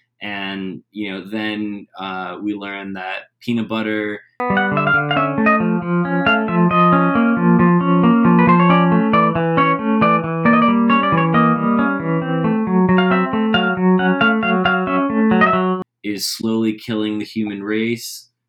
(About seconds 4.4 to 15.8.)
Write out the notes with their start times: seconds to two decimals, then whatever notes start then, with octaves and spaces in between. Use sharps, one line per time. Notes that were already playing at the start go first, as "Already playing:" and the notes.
Already playing: B3
4.50 G3
4.57 F#5
4.72 D3
4.77 E5
4.87 F5
4.94 D3
5.11 F5
5.16 C#4 E5
5.38 A3
5.46 D#5
5.60 F3
5.82 F3
6.05 C#4
6.26 A3 F5
6.48 F3 E5
6.71 F3 D#5
6.93 C#4
7.15 A#3
7.37 F3
7.59 F3
7.81 C#4
8.03 A#3
8.25 F3
8.39 B4
8.47 F3 C5
8.60 C#5
8.70 C#4 D5
8.92 A3
9.13 E3 D5
9.35 E3
9.57 C#4 C#5
9.79 A3
10.01 E3 D5
10.24 E3
10.45 A#3 D5
10.53 D#5
10.62 D5
10.68 G3
10.90 C#4 C#5
11.03 D5
11.12 E3
11.18 C#5
11.34 A#3 D#5
11.56 G3
11.79 C#4
12.00 E3
12.22 C4
12.44 A3
12.67 F#3
12.89 F#3
12.98 F5
13.11 C4 E5
13.33 A3
13.54 F#3 F5
13.77 F#3
13.99 C#4 F#5
14.21 A3 F5
14.43 F#3 F5
14.65 F#3 F5
14.87 C#4 E5
15.10 A3
15.31 F#3
15.41 D#5
15.46 E5
15.53 F#3